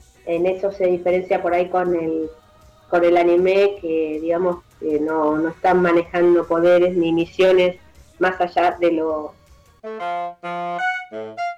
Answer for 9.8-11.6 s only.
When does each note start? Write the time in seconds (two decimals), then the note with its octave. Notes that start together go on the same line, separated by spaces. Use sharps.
9.84 A3
9.99 F3
10.44 F3
10.79 F#5
11.12 A2
11.38 F5